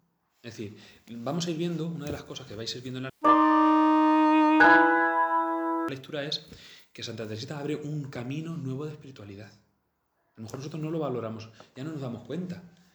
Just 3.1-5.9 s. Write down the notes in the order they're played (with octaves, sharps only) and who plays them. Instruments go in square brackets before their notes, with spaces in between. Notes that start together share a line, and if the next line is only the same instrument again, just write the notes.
[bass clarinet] D#4 [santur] D5 C6
[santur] E4 B4 [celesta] G#5 F#6 G#6